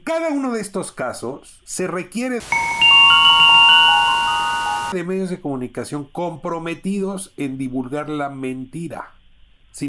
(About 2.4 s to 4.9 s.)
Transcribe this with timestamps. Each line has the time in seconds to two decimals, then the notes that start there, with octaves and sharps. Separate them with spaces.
2.52 A#5 C#7
2.71 A#5
2.82 F7
2.91 C#6
3.10 F6 F#7
3.25 A#5 F#7
3.40 F7
3.49 A#5
3.54 F7
3.69 F#6 F#7
3.88 G#5
4.08 C6
4.27 D#6
4.46 F#6
4.66 G#5